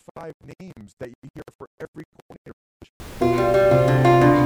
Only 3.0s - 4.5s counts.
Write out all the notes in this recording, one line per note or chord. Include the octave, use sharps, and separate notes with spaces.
B2 B3 F4
G3
G3
C3 C4 F4
D3
F4
B2 D3 D4